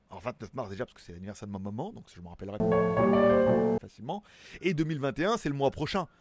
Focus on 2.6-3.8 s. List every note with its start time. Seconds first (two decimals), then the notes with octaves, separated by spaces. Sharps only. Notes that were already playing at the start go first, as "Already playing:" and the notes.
Already playing: A2 F3 A3
2.72 C#5
2.97 A#2 G3 C#5
3.13 D5
3.29 C5
3.46 A#2 F#3 A3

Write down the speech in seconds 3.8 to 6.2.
facilement. Et 2021, c'est le mois prochain.